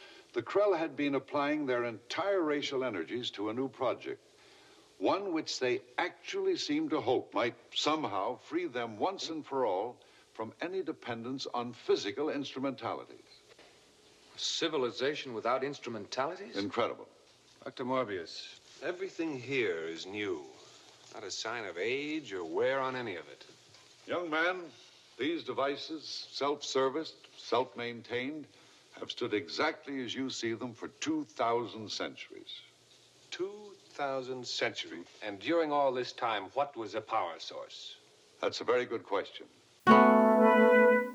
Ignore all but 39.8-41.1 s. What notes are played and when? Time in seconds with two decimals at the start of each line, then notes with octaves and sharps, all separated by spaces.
39.87 A3 B3 C#4 F#4
40.35 B4